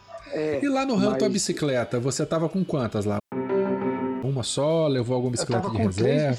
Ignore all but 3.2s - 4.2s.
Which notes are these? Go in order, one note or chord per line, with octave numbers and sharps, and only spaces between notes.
C3
G3
C3
C3
C3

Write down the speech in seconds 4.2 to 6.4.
Uma só? Levou alguma eu bicicleta tava de com três reserva?